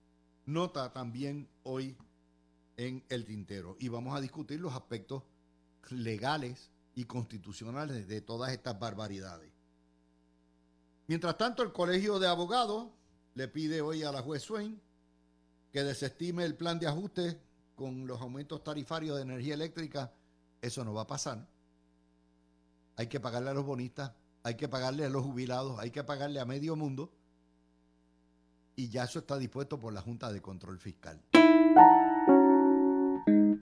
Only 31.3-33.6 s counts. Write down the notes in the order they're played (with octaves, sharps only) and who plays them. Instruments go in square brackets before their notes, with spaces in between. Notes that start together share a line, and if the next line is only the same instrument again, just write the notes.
[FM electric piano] D#4 [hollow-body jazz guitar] E4
[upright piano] F#5 A5 A#5
[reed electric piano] C#4 F#4
[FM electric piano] G#3 [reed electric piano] D#4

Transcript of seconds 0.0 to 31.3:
nota también hoy en el tintero y vamos a discutir los aspectos legales y constitucionales de todas estas barbaridades. Mientras tanto, el Colegio de Abogados le pide hoy a la juez Swain que desestime el plan de ajuste con los aumentos tarifarios de energía eléctrica. Eso no va a pasar. Hay que pagarle a los bonistas, hay que pagarle a los jubilados, hay que pagarle a medio mundo. Y ya eso está dispuesto por la Junta de Control Fiscal.